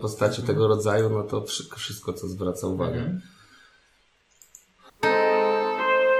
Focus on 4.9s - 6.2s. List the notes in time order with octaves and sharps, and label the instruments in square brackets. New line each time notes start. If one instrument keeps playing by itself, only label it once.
[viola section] G#3 C4 [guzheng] D#4 [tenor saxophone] A4
[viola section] C5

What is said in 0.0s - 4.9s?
postacie tego rodzaju, no to wszy- wszystko, co zwraca uwagę. Mhm.